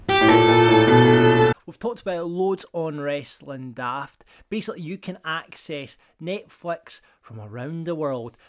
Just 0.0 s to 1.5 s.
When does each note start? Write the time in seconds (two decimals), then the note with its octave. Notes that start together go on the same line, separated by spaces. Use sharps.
0.09 G4
0.21 A2
0.29 A#2 A4
0.48 A#2
0.68 A2
0.87 B2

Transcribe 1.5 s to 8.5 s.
We've talked about loads on Wrestling Daft. Basically, you can access Netflix from around the world.